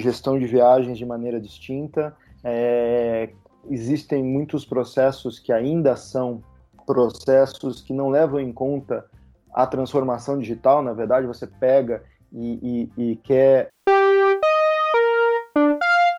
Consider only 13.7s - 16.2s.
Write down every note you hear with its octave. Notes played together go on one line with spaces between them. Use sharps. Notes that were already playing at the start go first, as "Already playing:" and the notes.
G4
D#5
A#4
D4
F5